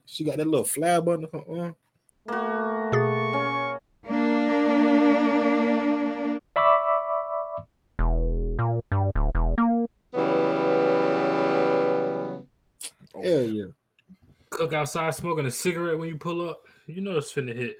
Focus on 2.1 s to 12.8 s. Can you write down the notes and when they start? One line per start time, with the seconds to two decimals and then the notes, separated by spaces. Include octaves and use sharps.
2.28 A3 A#3 F#4
2.92 B2 G#4 C#6 A6
3.33 C#4
4.05 A#3 D4
6.56 D5 E5 B5 C#6 D6 E6
7.99 E1
8.59 A#2
8.92 G2
9.15 D1
9.35 E1
9.58 A#3
10.15 C#3 E3 F#3 G3 B3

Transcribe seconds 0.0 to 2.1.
She got that little flab under her arm.